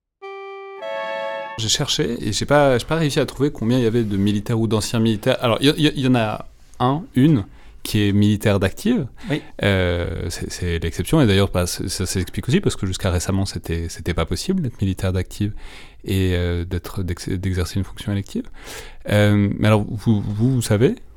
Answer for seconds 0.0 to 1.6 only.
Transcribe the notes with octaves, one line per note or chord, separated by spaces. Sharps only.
G4
C#5 E5 A5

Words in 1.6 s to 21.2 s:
J'ai cherché et j'ai pas, pas réussi à trouver combien il y avait de militaires ou d'anciens militaires. Alors il y, en a un, une qui est militaire d'active. Euh, c'est l'exception, et d'ailleurs ça, s'explique aussi parce que jusqu'à récemment c'était c'était pas possible d'être militaire d'active et euh, d'être d'exercer une fonction élective. Euh, mais alors vous, vous, savez